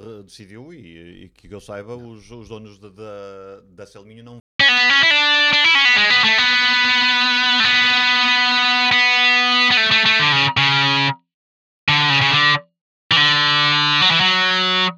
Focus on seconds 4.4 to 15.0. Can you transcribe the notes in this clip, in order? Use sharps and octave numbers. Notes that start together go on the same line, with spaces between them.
C#4
B3
C#4
E4
D4
D4
E4
C#4
B3
G#3
B3
A3
B3
A3
B3
B3
B3
A3
A3
A3
D3
C#3
C#3
D3
C#3
C#3
D3
E3
D3
F#3
E3
F#3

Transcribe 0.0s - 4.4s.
eh, decidiu e, e que eu saiba, os, os donos da, da, da Selminho não